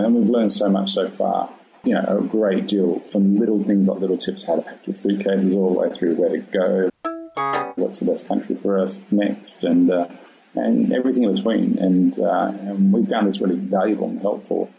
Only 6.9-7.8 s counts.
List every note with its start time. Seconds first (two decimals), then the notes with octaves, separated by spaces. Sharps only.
7.05 E4
7.37 C#3 G#4 C#6
7.53 G3 B3 C#4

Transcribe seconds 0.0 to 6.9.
And we've learned so much so far you know, a great deal from little things like little tips how to pack your suitcases all the way through where to go,